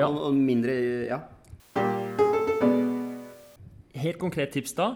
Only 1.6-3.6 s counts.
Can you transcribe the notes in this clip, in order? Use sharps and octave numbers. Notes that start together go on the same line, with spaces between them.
A#2 G3 A#3 G4
G#4
A4
A4
B2 G#3 B3 D5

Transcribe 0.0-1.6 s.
Ja. Og, og mindre Ja.